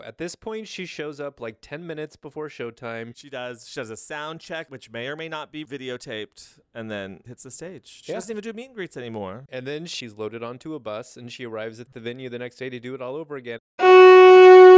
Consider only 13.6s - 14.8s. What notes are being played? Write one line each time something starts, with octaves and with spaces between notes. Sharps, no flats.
F#4